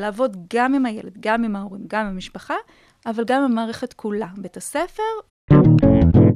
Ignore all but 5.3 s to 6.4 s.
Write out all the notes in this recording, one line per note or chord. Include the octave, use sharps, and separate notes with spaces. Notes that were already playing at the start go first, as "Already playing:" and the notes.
D3 F#3 B3
A#2 D#3
F1 A2 C#4
E2
G#2 B2 D3 E3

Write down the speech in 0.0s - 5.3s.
לעבוד גם עם הילד, גם עם ההורים, גם עם המשפחה, אבל גם עם המערכת כולה, בית הספר,